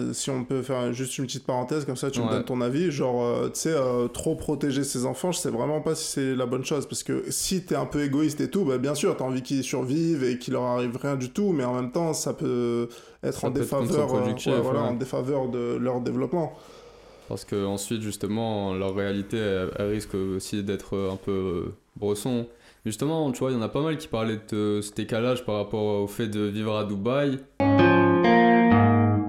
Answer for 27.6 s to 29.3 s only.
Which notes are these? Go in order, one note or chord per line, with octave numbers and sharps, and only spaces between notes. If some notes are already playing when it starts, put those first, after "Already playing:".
Already playing: G#2 C#4
F3
A#3
G#2